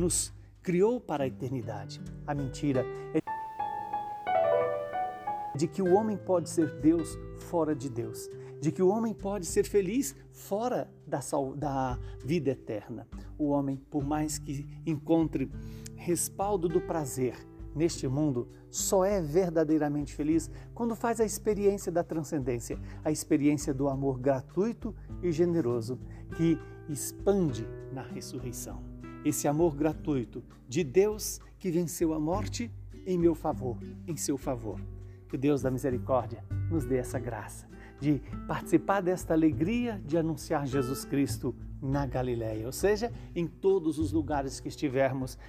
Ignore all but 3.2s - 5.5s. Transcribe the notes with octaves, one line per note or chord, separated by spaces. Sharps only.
A5
G#5
G#5
F#5
E5
D5
B4
D5
F#5
G#5